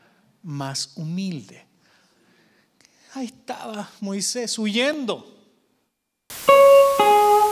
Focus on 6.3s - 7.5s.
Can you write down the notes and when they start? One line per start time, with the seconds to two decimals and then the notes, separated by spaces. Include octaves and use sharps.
6.49 C#5
7.00 G#4